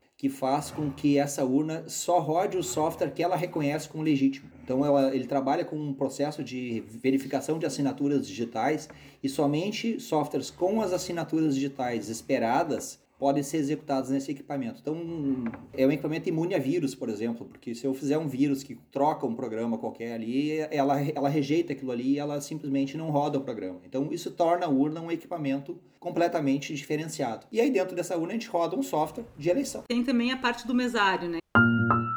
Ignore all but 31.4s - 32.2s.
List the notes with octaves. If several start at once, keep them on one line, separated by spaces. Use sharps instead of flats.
A#2 F6
A#2
E6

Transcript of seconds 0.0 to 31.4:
que faz com que essa urna só rode o software que ela reconhece como legítimo. Então ela- ele trabalha com um processo de verificação de assinaturas digitais e somente softwares com as assinaturas digitais esperadas podem ser executados nesse equipamento. Então é um equipamento imune a vírus, por exemplo, porque se eu fizer um vírus que troca um programa qualquer ali, ela, ela rejeita aquilo ali e ela simplesmente não roda o programa. Então isso torna a urna um equipamento completamente diferenciado. E aí dentro dessa urna a gente roda um software de eleição. Tem também a parte do mesário, né?